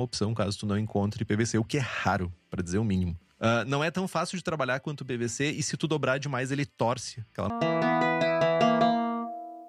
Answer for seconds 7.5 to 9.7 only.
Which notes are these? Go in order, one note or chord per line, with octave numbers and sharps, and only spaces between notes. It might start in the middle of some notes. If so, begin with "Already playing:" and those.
Already playing: A#3
E3
B3
B4
E4
E3
A#3
A#3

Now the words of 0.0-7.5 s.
opção caso tu não encontre PVC, o que é raro, para dizer o mínimo. Uh, não é tão fácil de trabalhar quanto o PVC e se tu dobrar demais ele torce. Aquela